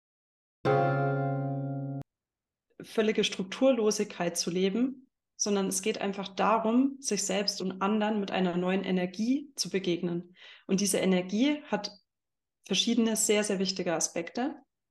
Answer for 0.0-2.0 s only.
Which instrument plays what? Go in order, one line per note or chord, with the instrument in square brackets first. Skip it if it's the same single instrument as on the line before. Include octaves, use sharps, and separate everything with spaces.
[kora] C#3 C4 F4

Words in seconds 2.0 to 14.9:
völlige Strukturlosigkeit zu leben, sondern es geht einfach darum, sich selbst und anderen mit einer neuen Energie zu begegnen. Und diese Energie hat verschiedene sehr, sehr wichtige Aspekte.